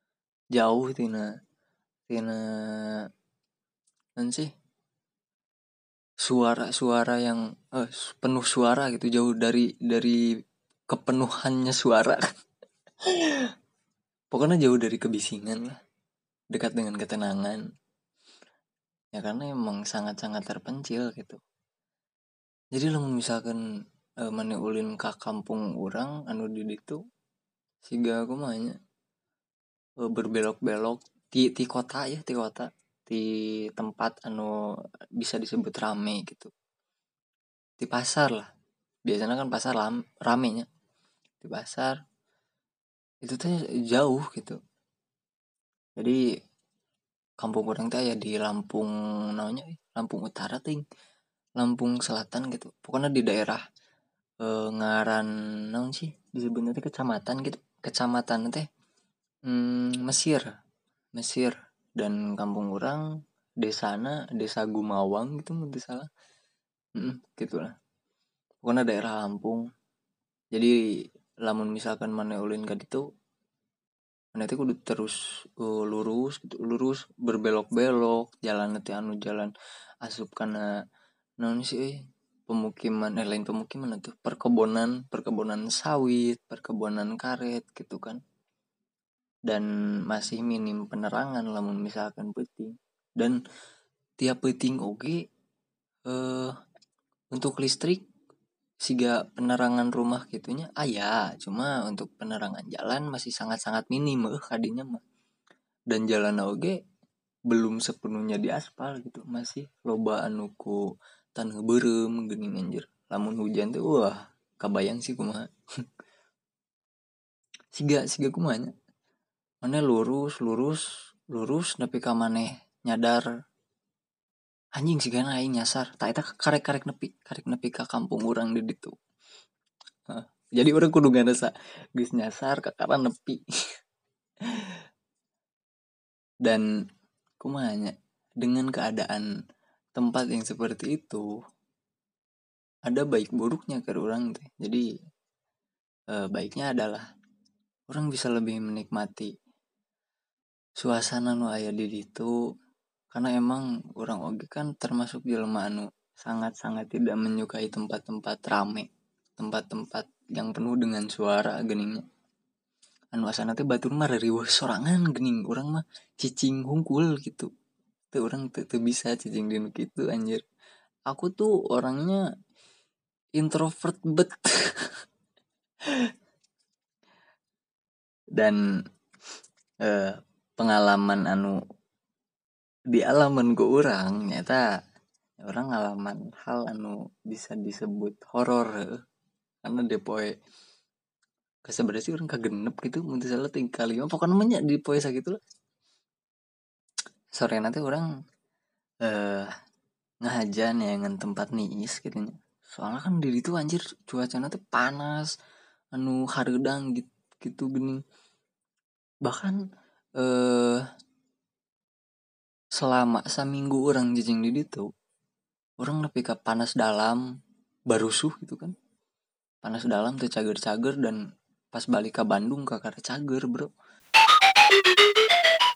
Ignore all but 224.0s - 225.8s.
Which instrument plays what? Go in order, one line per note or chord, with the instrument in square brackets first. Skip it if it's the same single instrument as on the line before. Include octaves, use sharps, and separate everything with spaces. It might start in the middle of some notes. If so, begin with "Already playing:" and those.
[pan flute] A5
D#6
G5
G#5
G4
F#4
G#4
A4
F5
E5
B5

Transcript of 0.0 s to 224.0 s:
jauh tina tina dan sih suara-suara yang eh, penuh suara gitu jauh dari dari kepenuhannya suara pokoknya jauh dari kebisingan lah. Dekat dengan ketenangan. Ya karena emang sangat-sangat terpencil gitu. Jadi lo misalkan e, mana ulin ke kampung orang anu di itu sehingga aku mahnya e, berbelok-belok di di kota ya di kota di tempat anu bisa disebut rame gitu. Di pasar lah. Biasanya kan pasar lam, ramenya. Di pasar itu tuh jauh gitu. Jadi kampung orang teh ya di Lampung namanya Lampung Utara ting Lampung Selatan gitu. Pokoknya di daerah e, ngaran naon sih sebenarnya kecamatan gitu. Kecamatan teh hmm, Mesir Mesir. Dan kampung orang desana desa Gumawang gitu mungkin salah. Hmm, gitulah. Pokoknya daerah Lampung. Jadi lamun misalkan mana ulin ke itu mana itu kudu terus uh, lurus gitu lurus berbelok-belok jalan nanti anu jalan asup karena non sih eh, pemukiman eh lain pemukiman itu perkebunan perkebunan sawit perkebunan karet gitu kan. Dan masih minim penerangan lamun misalkan penting dan tiap penting oke eh untuk listrik siga penerangan rumah gitunya ah ya cuma untuk penerangan jalan masih sangat-sangat minim eh kadinya mah. Dan jalan oge belum sepenuhnya di aspal gitu masih loba anuku tanah berem gini anjir lamun hujan tuh wah kabayang sih kumaha. Siga siga kumanya mana lurus lurus lurus tapi ka maneh nyadar anjing sih kan aing nyasar. Tak eta karek karek nepi karek nepi ke kampung orang di ditu. Jadi orang kudu ngerasa geus nyasar ke karena nepi. Dan kumanya dengan keadaan tempat yang seperti itu ada baik buruknya ke orang teh. Jadi eh, baiknya adalah orang bisa lebih menikmati suasana nu aya di situ karena emang orang oge kan termasuk jelema anu sangat-sangat tidak menyukai tempat-tempat rame tempat-tempat yang penuh dengan suara geningnya. Anu asana teh batur mah riweuh sorangan gening orang mah cicing hungkul gitu. Tuh orang tuh, bisa cicing di gitu anjir. Aku tuh orangnya introvert bet. Dan eh, pengalaman anu di alaman gue orang nyata orang ngalaman hal anu bisa disebut horor karena depoe sebenarnya sih orang kagenep gitu mungkin salah tinggal lima. Pokoknya banyak di poe gitu lah. Sore nanti orang eh ngajan ya dengan tempat niis gitu soalnya kan di itu anjir cuaca nanti panas anu harudang gitu gitu gini bahkan eh selama seminggu orang jijing di itu orang lebih ke panas dalam barusuh gitu kan. Panas dalam tuh cager-cager dan pas balik ke Bandung ke cager bro.